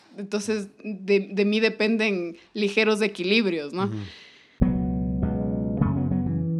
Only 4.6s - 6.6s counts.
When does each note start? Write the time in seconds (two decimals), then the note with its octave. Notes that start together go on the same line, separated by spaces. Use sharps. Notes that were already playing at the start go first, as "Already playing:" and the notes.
4.61 C#2 B2 F#3 B3
5.22 C#2 B2
5.81 F#2 C#3 A3 C#4
5.96 F#3 B3
6.11 F#3 B3
6.26 E3